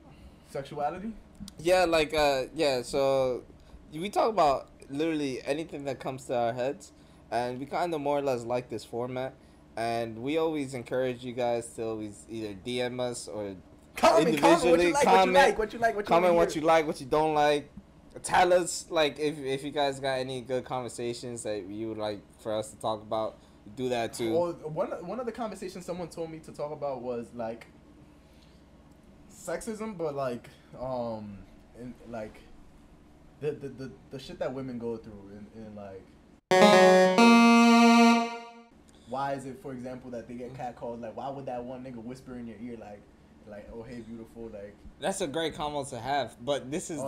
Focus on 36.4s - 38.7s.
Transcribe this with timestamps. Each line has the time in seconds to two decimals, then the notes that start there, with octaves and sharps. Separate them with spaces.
36.51 F#3
36.62 G#3
36.72 F#3
37.18 A#3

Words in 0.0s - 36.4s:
sexuality. Yeah, like uh, yeah. So we talk about literally anything that comes to our heads, and we kind of more or less like this format. And we always encourage you guys to always either DM us or Comment, comment what you Individually, like, comment- what you like, what you like, what you comment what you like, what you don't like. Tell us like if if you guys got any good conversations that you would like for us to talk about. Do that too. Well, one one of the conversations someone told me to talk about was like sexism, but like um, and like the the, the, the shit that women go through, and, and like